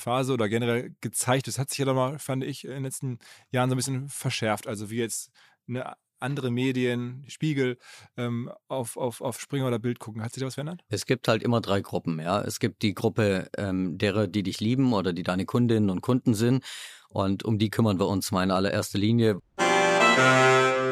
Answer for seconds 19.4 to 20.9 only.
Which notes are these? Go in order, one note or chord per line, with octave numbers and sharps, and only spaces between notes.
B2 F3 G3 C4 D4 G4
F3 A#3 G4 E5
C3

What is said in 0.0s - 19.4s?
Phase oder generell gezeigt ist? Hat sich ja doch mal, fand ich, in den letzten Jahren so ein bisschen verschärft. Also wie jetzt eine andere Medien, Spiegel, ähm, auf, auf, auf Springer oder Bild gucken. Hat sich da was verändert? Es gibt halt immer drei Gruppen, ja. Es gibt die Gruppe ähm, derer, die dich lieben oder die deine Kundinnen und Kunden sind. Und um die kümmern wir uns mal in allererster Linie.